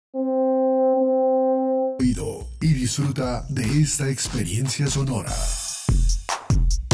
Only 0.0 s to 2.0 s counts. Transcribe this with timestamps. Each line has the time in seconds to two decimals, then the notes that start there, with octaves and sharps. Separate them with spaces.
0.15 C4
0.97 C4